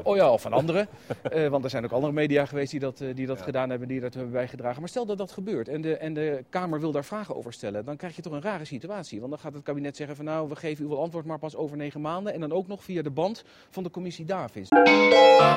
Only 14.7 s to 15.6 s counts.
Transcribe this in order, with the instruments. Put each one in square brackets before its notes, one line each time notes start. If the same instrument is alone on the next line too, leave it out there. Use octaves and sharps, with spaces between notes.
[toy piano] D4 B4 [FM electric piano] F5 G5
[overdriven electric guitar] G#3 [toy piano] A#5 [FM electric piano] C#7
[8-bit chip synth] A#4 G#5 [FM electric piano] C5 [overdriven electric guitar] E5
[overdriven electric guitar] D2 [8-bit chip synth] F5 C6 D6 [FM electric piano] E6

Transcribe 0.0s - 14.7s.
Oh ja, of van anderen. want er zijn ook andere media geweest die dat, die dat ja. gedaan hebben. Die dat hebben bijgedragen. Maar stel dat dat gebeurt en de, en de Kamer wil daar vragen over stellen, dan krijg je toch een rare situatie. Want dan gaat het kabinet zeggen van nou, we geven u wel antwoord, maar pas over negen maanden. En dan ook nog via de band van de commissie Davids.